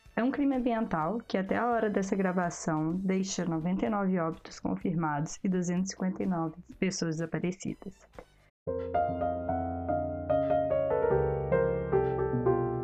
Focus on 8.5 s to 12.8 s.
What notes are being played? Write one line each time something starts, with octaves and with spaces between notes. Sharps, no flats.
F2 A#4 C5
D#5 F5
F2
D#5 F5
F2 E5 F#5
D3 D#5 F5
C#3 D#5 F5
D#5 F5
C#3 C#5 D#5
A4 B4
A#4
C#2 G4 A4
F3 A#4 C5
C2 G4 A4
G4 A4
B2
F4 G4